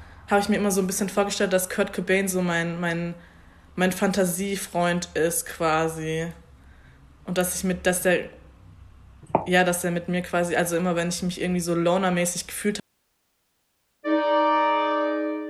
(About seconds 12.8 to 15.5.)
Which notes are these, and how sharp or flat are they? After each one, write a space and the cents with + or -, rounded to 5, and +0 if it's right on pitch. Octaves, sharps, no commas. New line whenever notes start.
D#4 +0 G#4 +25 D5 +0